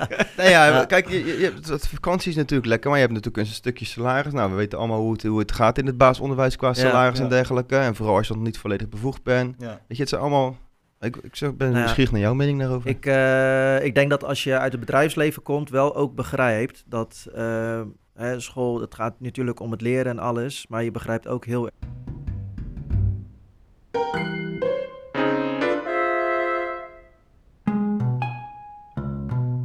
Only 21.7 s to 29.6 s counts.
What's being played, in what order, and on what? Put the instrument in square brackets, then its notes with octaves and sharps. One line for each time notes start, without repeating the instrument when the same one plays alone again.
[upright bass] B2
C#2
G2
E1
C#3
B1 G2
[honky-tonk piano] A#4 G5
[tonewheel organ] E3 G3 [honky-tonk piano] F#6 C7
[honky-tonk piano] C5 C#5
[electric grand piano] C#3 C4 D#4 G#4
D4 F4 A4 B4
[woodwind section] F4 G#4 C5 E5
[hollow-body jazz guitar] G#3
B2
G#5
C#2
B2